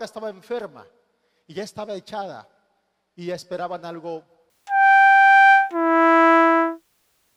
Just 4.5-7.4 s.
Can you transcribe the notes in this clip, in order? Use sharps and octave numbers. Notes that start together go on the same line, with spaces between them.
G5
E4